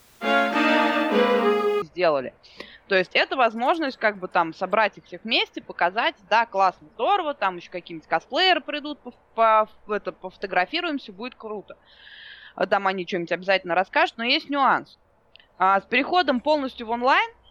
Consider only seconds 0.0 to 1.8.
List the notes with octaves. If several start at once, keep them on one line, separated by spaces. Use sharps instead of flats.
A3 C#4 F4 C#5 F5
A#3 D4 D#4 D5 D#5 A5
G#3 A#3 C4 B4
G#4